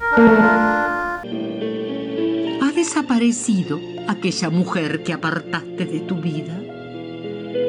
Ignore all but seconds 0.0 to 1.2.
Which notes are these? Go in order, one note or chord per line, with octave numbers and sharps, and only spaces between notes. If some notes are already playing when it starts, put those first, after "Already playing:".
Already playing: A#4
D4
A#3
A3
F4